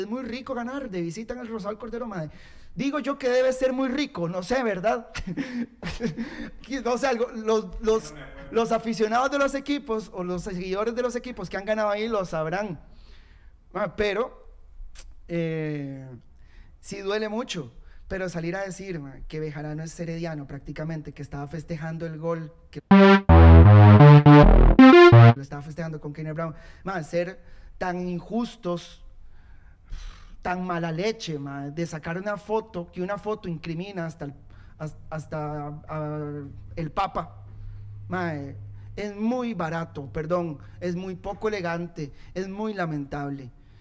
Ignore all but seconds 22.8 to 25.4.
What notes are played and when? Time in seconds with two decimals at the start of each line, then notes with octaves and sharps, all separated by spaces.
22.91 G3
23.29 E2
23.65 G#2
24.00 D3
24.26 D3
24.43 E1
24.79 C4
24.93 F4
25.12 A#2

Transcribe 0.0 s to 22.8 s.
es muy rico ganar de visita en el Rosal Cordero Madre. Digo yo que debe ser muy rico, no sé, ¿verdad? no sé, los, los, los, aficionados de los equipos o los seguidores de los equipos que han ganado ahí lo sabrán. Ah, pero eh, sí duele mucho. Pero salir a decir que Bejarano es herediano prácticamente, que estaba festejando el gol, que